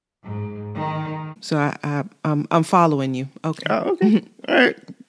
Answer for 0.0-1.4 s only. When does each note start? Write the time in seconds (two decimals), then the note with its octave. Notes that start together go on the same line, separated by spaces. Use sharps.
0.26 G#2
0.75 D#3